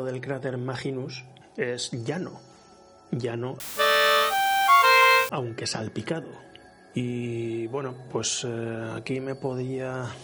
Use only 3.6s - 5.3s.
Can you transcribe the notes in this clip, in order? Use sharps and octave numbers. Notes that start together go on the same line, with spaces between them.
A3 D5 D#5
G5
F5 C#6
A#4 C5 C6